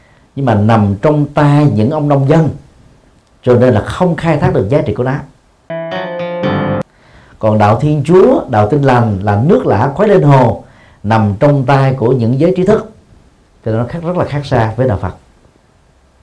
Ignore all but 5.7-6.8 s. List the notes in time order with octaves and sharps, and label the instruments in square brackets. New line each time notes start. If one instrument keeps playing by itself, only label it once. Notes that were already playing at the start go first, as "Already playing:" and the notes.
Already playing: [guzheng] E3
F3 F#3
F3
[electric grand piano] G#1 G2 D3 G3 [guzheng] F3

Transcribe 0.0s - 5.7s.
nhưng mà nằm trong tay những ông nông dân. Cho nên là không khai thác được giá trị của nó.